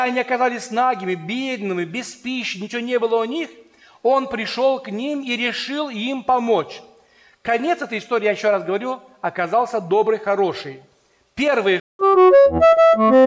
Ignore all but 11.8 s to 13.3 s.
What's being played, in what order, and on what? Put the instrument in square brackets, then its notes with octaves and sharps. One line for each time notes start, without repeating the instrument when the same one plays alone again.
[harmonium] G4
F#4
C#5
E2
E5
E5
A3
C4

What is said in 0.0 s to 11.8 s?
они оказались нагими, бедными, без пищи, ничего не было у них, Он пришел к ним и решил им помочь. Конец этой истории, я еще раз говорю, оказался добрый, хороший. Первое,